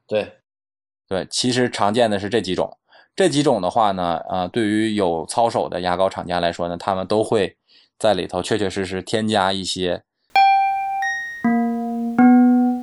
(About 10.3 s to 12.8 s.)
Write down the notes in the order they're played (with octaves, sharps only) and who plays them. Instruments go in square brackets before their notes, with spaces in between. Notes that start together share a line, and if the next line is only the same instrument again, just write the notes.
[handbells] G5
A#6
A#3
B3